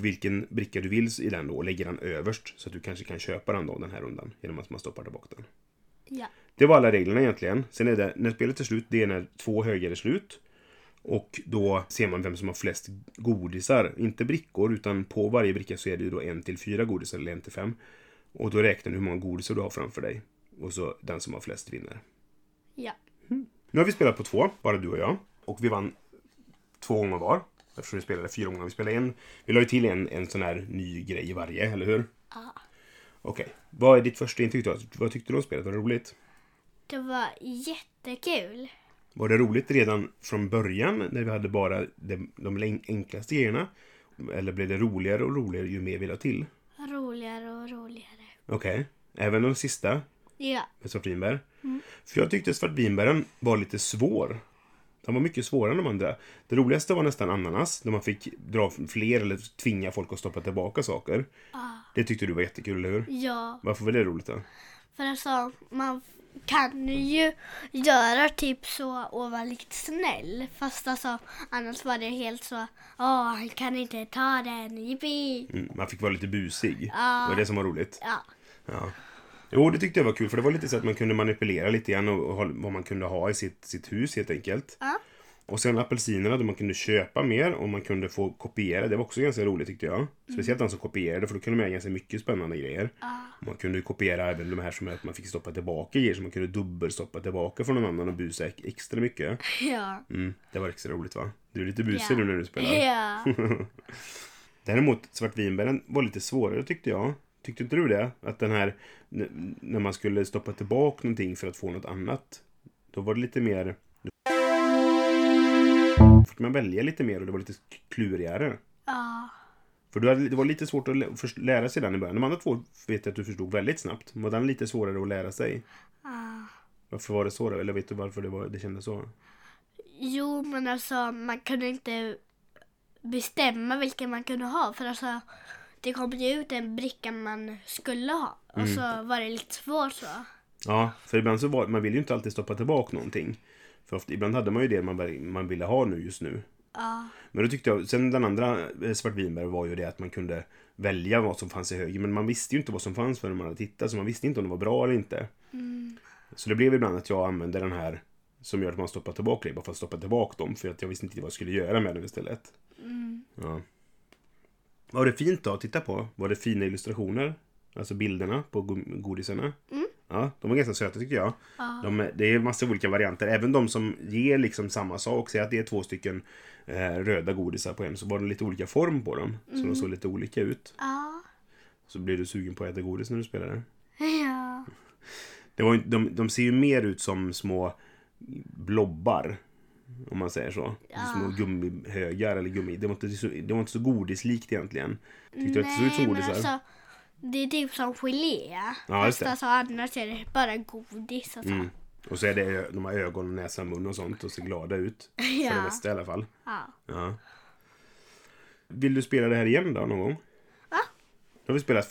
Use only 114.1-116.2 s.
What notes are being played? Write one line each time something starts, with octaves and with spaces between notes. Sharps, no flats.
C4 E4
D#2 A2